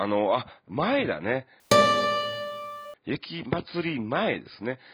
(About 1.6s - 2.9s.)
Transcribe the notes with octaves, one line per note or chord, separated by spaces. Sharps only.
D5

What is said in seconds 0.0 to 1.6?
あの、あ、前だね。